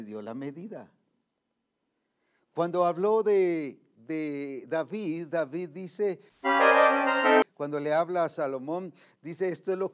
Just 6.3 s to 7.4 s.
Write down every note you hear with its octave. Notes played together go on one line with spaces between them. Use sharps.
C#4 G4 F5 B5
A#4 C5 D5 D#5 G#5
D5 D#5 G5 A5
C#4
C5 A#5 F6
C4 D#4 A4 E5 G5 G6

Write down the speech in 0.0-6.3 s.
dio la medida. Cuando habló de, de, David, David dice,